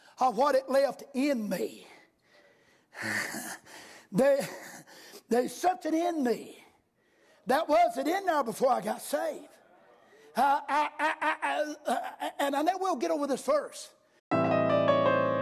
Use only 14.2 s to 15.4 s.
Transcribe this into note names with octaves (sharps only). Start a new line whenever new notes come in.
A2 E3 G3 C4 E5
E5
D#5
D5
C#5
C5